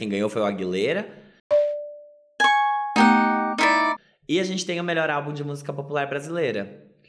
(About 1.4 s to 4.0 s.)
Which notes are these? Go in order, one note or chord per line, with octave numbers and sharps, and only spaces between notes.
D5
G#5 C#6
A3 B3 D#4 G4 F#5
D#4 E4 D5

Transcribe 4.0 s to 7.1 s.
E a gente tem o melhor álbum de música popular brasileira.